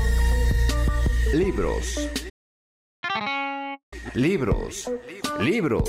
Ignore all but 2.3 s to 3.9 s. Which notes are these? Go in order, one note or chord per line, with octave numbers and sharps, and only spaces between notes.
F4
G4
A3
G#3
C#4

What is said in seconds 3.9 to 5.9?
libros, libros